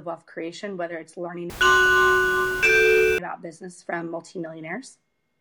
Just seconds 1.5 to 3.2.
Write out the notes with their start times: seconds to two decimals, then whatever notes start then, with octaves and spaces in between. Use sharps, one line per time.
1.61 F#4 C6 D6 F#6 F7 F#7
2.63 F#4 A4 G6 D7 E7